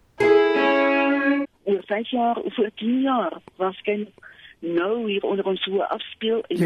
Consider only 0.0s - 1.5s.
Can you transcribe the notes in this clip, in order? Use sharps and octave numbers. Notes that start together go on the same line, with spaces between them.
E4 G#4
C#4